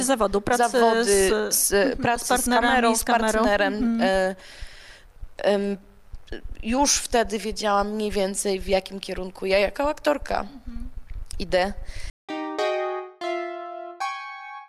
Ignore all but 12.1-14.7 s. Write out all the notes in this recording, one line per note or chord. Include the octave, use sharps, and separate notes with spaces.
D#4 G4
F#4 G#4 D#5 G5
F4 E5
G5 G#5 C#6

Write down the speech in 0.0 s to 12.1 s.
się zawodu, pracy zawody, z, z, mhm, pracy z z, partnerami, kamerą, z z partnerem. Mhm. E, em, już wtedy wiedziałam mniej więcej, w jakim kierunku ja jako aktorka Mhm. idę.